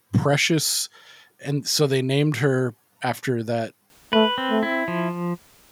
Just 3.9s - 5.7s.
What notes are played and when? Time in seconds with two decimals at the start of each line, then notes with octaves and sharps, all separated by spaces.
4.13 A3 B4
4.38 C4
4.51 A3
4.63 E4
4.88 F3